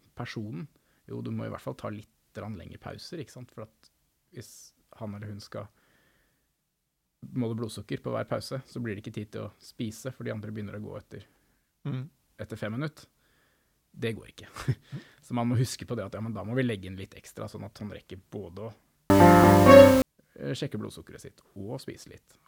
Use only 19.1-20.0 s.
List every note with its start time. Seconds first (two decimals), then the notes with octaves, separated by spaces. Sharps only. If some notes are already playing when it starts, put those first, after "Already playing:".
Already playing: G2
19.20 F3
19.43 G2
19.66 C4 C#5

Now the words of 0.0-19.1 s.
personen? Jo, du må i hvert fall ta litt lengre pauser, ikke sant. For at hvis han eller hun skal måle blodsukker på hver pause, så blir det ikke tid til å spise, for de andre begynner å gå etter, Mm. etter fem minutter. Det går ikke. Så man må huske på det at ja, men da må vi legge inn litt ekstra, sånn at han rekker både å